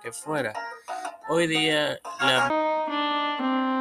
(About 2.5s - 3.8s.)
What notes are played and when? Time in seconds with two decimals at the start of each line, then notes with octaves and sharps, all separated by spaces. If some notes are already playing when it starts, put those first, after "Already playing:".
Already playing: D#4
2.89 D4
3.41 C4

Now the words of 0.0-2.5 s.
que fuera. Hoy día, la